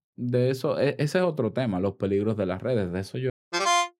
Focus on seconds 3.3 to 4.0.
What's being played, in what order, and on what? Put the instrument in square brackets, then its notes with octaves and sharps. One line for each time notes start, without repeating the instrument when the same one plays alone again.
[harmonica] F3
G3
F4